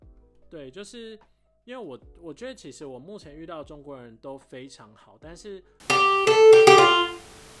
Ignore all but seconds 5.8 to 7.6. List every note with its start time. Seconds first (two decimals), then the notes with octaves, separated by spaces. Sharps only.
5.90 G4
6.27 A4
6.53 G4
6.67 G4
6.78 F4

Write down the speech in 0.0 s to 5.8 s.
对，就是因为我我觉得其实我目前遇到中国人都非常好，但是